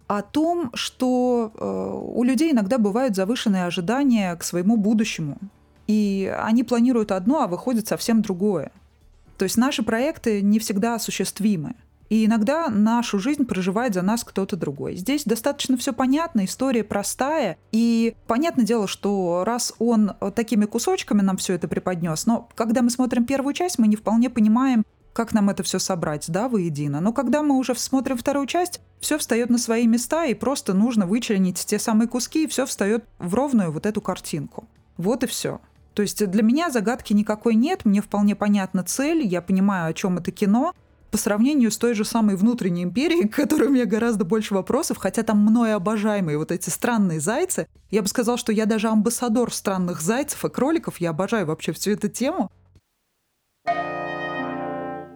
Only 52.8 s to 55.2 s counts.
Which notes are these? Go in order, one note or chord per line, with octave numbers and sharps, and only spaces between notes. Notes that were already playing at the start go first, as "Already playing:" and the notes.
F2 D3 D#5 F5
C4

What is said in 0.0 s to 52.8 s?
о том, что э, у людей иногда бывают завышенные ожидания к своему будущему. И они планируют одно, а выходит совсем другое. То есть наши проекты не всегда осуществимы. И иногда нашу жизнь проживает за нас кто-то другой. Здесь достаточно все понятно, история простая. И понятное дело, что раз он такими кусочками нам все это преподнес, но когда мы смотрим первую часть, мы не вполне понимаем, как нам это все собрать, да, воедино. Но когда мы уже смотрим вторую часть, все встает на свои места, и просто нужно вычленить те самые куски, и все встает в ровную вот эту картинку. Вот и все. То есть для меня загадки никакой нет, мне вполне понятна цель, я понимаю, о чем это кино, по сравнению с той же самой внутренней империей, к которой у меня гораздо больше вопросов, хотя там мною обожаемые вот эти странные зайцы, я бы сказал, что я даже амбассадор странных зайцев и кроликов, я обожаю вообще всю эту тему,